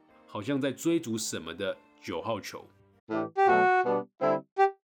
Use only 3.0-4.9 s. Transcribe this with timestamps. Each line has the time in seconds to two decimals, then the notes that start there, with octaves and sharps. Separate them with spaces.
3.10 A2 E3 A3 D4 G4
3.37 G4
3.47 B2 F#3 A3 F#4
3.84 B2 G3 B3 D4
4.21 D3 G3 C4 E4
4.58 G4